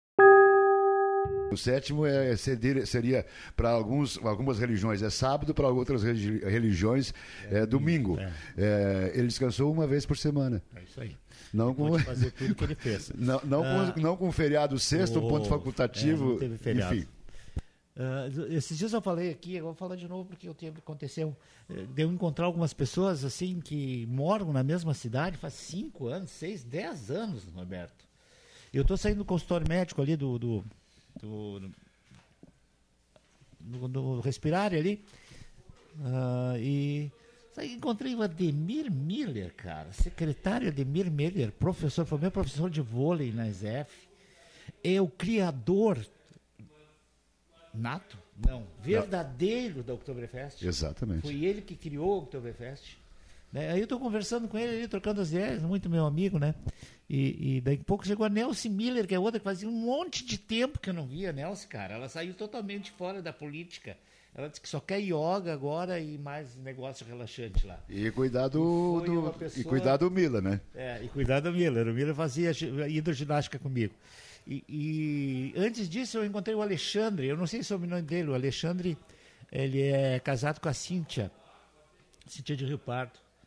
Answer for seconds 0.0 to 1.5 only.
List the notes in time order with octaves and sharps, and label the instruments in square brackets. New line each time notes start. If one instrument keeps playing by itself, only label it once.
[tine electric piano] G4 G5 D#6 G#6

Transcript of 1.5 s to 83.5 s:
O sétimo é, seria, seria para algumas religiões é sábado, para outras religiões é, é domingo. É. é. ele descansou uma vez por semana. É isso aí. Não com... fazer tudo que ele fez. não, não, ah, com, não com feriado sexto, o... ponto facultativo. É, não teve feriado. Enfim. Uh, esses dias eu falei aqui, eu vou falar de novo porque o tempo aconteceu. Uh, de eu encontrar algumas pessoas assim que moram na mesma cidade faz 5 anos, 6, 10 anos, Roberto. Eu estou saindo do consultório médico ali do. do, do, do, do respirário ali. Uh, e encontrei o Ademir Miller, cara, secretário Ademir Miller, professor, foi meu professor de vôlei na SF. É o criador nato? Não, verdadeiro da Oktoberfest. Exatamente. Foi ele que criou o Oktoberfest. Né? Aí eu estou conversando com ele, trocando as ideias, muito meu amigo, né? E, e daí a pouco chegou a Nelson Miller, que é outra que fazia um monte de tempo que eu não via a Nelson, cara. Ela saiu totalmente fora da política. Ela disse que só quer yoga agora e mais negócio relaxante lá. E cuidar do, do pessoa... e cuidar do Miller, né? É, e cuidar do Miller. O Miller fazia hidroginástica comigo. E, e, antes disso eu encontrei o Alexandre, eu não sei sobre o nome dele, o Alexandre, ele é casado com a Cíntia, Cíntia de Rio Pardo,